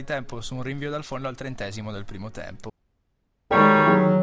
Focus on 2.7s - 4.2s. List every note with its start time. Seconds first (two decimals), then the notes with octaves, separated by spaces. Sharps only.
3.51 D#3 G3 G#3 F#4 A4 C#5 D5 G5
3.85 D#3 E3 F#3 G#4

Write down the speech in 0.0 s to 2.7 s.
tempo su un rinvio dal fondo al trentesimo del primo tempo.